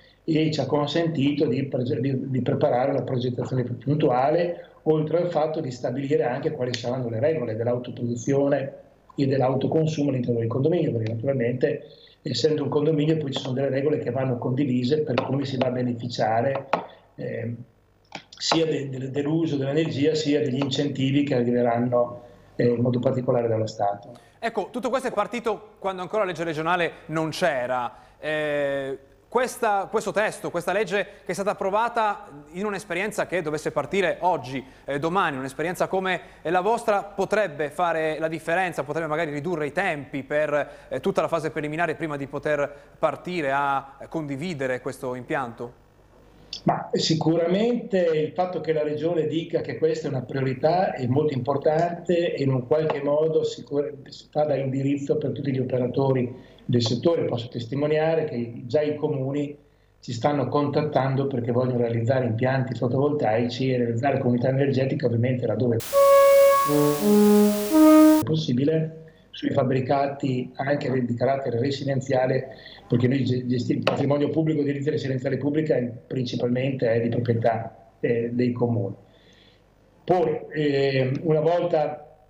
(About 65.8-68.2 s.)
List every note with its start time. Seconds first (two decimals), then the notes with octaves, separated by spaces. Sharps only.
65.95 C#5
66.68 D3
67.01 G#3
67.72 D#4